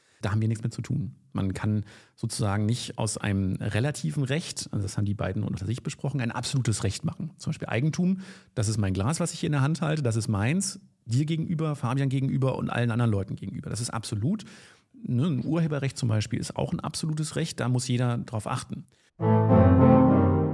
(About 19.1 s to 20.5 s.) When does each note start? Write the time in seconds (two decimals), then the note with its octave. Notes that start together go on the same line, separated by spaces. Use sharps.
19.20 A2 E3 A3
19.49 F#2 E3 A3 C4
19.77 C3 D#3 A3 C4
20.06 F#2 D#3 G3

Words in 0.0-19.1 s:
Da haben wir nichts mit zu tun. Man kann sozusagen nicht aus einem relativen Recht, also das haben die beiden unter sich besprochen, ein absolutes Recht machen. Zum Beispiel Eigentum, das ist mein Glas, was ich hier in der Hand halte, das ist meins dir gegenüber, Fabian gegenüber und allen anderen Leuten gegenüber. Das ist absolut. Ne, ein Urheberrecht zum Beispiel ist auch ein absolutes Recht, da muss jeder drauf achten.